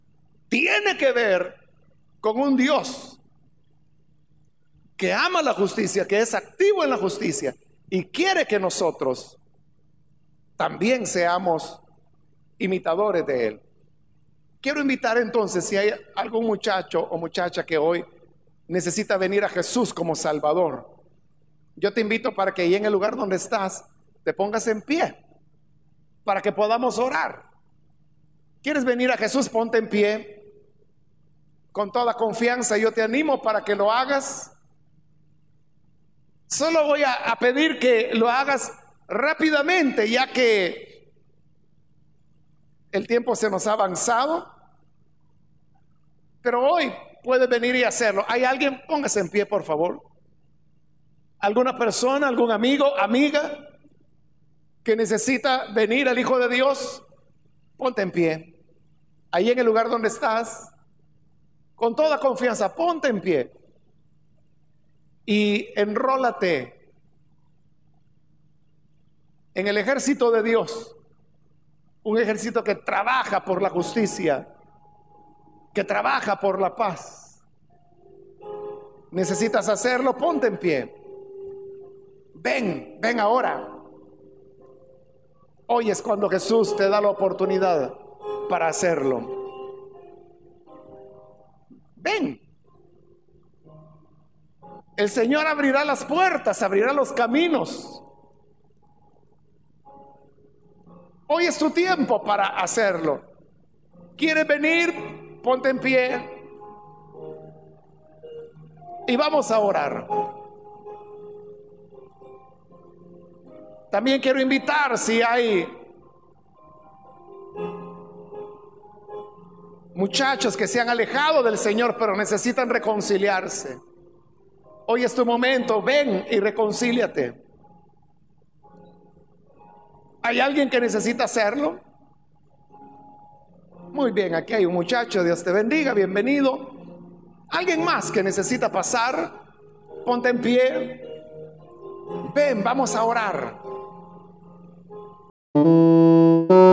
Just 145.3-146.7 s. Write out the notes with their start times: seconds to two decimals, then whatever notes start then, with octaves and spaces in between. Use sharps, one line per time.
145.55 D3
145.64 E3
146.50 F#3